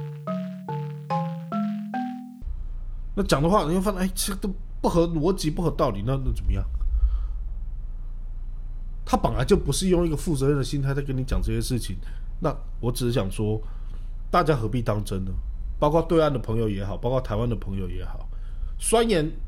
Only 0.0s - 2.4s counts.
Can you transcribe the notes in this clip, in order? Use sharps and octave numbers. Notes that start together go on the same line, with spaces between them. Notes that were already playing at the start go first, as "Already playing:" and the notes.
Already playing: D3
F#3
D3
E3 G#5
G#3
B3